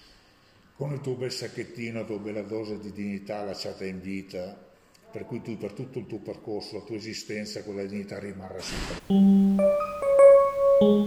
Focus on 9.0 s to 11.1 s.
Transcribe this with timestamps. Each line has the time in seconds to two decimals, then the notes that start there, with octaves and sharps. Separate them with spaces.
9.10 G3
9.59 D5
9.80 D#6
10.02 C#5
10.19 C#5
10.81 G#3